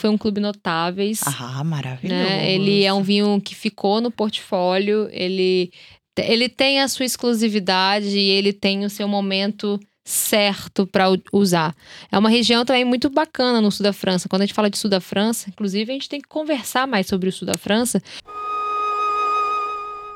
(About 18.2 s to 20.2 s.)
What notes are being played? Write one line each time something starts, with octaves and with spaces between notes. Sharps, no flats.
G#4 D#6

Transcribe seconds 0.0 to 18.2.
foi um clube notáveis. Ah, maravilhoso. Né? Ele é um vinho que ficou no portfólio. Ele, ele tem a sua exclusividade e ele tem o seu momento certo para usar. É uma região também muito bacana no sul da França. Quando a gente fala de sul da França, inclusive a gente tem que conversar mais sobre o sul da França.